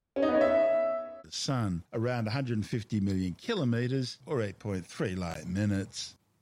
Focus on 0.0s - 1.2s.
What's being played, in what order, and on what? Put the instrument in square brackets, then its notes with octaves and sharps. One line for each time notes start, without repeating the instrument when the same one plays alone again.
[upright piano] C#4
D#4
B3
C#5
E5